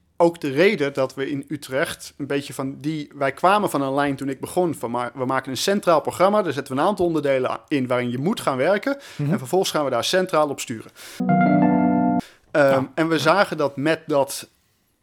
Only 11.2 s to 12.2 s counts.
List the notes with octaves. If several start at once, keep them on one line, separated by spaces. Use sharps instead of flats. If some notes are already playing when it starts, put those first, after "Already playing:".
Already playing: F#3 B3
D#3 F5
F5
D4 E5
B3 A5